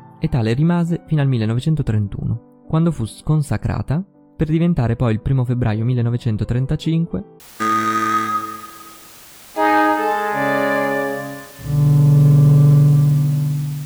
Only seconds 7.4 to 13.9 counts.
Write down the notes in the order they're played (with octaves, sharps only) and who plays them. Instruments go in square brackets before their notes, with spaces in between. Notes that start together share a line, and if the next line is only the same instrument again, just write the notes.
[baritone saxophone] A2 [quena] D#6
[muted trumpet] D#4 [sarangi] G#4
[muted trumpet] G#3 [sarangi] A4
[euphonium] C#3 [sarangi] D5
[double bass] B1 D3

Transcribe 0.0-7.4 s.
e tale rimase fino al 1931, quando fu sconsacrata per diventare poi il 1 febbraio 1935